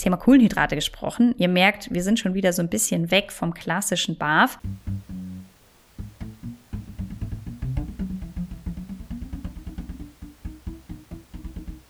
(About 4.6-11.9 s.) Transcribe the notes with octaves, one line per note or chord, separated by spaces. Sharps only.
G2
G2
F#2
G#2
A2
A#2
G#2
G#2
G2
G#2
A2
A2
A#2
C3
D3
G#3
G3
F#3
E3
F3
E3
E3
F3
G3
A3
A#3
C4
C#4
D4
D#4
D#4
D4
C#4
D4
D4
D#4
E4
D#4
E4
D#4
E4
D#4
D#4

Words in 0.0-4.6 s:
Thema Kohlenhydrate gesprochen. Ihr merkt, wir sind schon wieder so ein bisschen weg vom klassischen BAF.